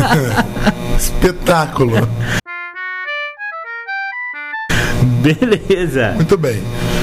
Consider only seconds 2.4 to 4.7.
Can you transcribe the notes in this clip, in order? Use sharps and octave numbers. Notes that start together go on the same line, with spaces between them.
F4
F#4
D5
G#5
E5
A#4
G5
B5
D4
A5